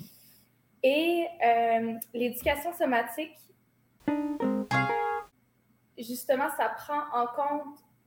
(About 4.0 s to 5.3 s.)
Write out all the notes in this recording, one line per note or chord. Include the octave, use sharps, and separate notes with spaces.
D4 D#4
G#3 C4 A#4
C2 C3 G#4 C#5 F5
A#4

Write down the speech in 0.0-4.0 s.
Et l'éducation somatique,